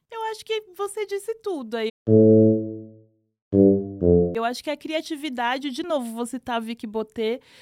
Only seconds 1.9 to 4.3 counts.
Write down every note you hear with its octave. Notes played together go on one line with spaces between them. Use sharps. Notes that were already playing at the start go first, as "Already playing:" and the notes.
A2
G2
F2